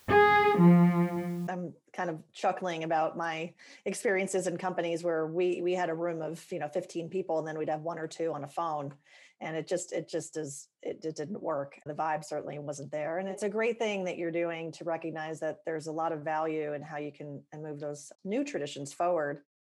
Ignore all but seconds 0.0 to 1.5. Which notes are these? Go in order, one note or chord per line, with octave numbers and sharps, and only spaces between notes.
G#4
F3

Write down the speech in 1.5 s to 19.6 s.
I'm kind of chuckling about my experiences in companies where we we had a room of, you know, 15 people and then we'd have one or two on a phone. And it just it just is it, it didn't work. The vibe certainly wasn't there. And it's a great thing that you're doing to recognize that there's a lot of value in how you can and move those new traditions forward.